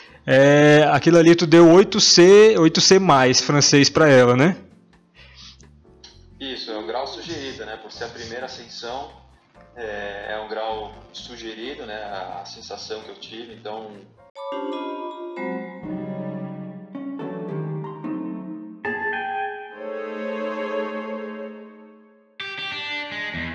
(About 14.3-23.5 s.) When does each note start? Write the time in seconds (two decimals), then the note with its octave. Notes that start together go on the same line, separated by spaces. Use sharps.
14.36 C#5 A5 B5 D6
14.52 C#4 D4 F4 G4 C5
14.72 F4 D#5 A#5 B5
15.11 A#5
15.36 F#3 G#3 C4 F#4 C5 B5
15.83 C#3 F#3 G3 D#4
16.95 C#4
17.19 E3 F#3 A3 D4 F#4 A4
17.48 D#3 G#3 G4
17.84 A#5 C6
18.04 F#3 A3 C4 D#4
18.85 G#4 A5
19.13 G5 G#5
19.72 A3 D#4 G#4 A4 C5 C#5
22.40 G4
22.59 G4
22.72 D4
23.12 G#3
23.34 E2